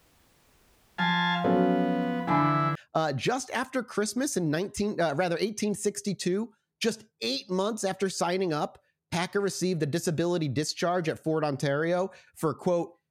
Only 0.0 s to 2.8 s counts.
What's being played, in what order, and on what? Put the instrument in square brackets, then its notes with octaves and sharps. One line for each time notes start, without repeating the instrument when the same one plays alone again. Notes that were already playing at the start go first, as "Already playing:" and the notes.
[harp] F3 [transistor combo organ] F5 G#5 A5
[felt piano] F#3 C#4 A4 [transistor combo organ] B3
[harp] D3 E3 D4 [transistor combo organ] E4 [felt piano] G#5 B5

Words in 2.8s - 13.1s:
Uh, just after Christmas in 19, uh, rather 1862, just eight months after signing up, Packer received a disability discharge at Fort Ontario for quote